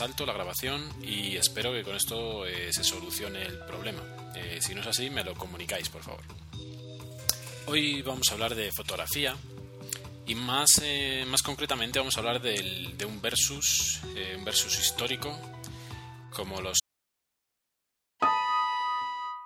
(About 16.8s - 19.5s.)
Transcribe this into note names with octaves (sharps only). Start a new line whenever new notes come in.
A5 B5 D#6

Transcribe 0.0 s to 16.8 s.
alto la grabación y espero que con esto se solucione el problema. si no es así, me lo comunicáis, por favor. Hoy vamos a hablar de fotografía, y más, eh, más concretamente vamos a hablar de un versus, eh, un versus histórico, como los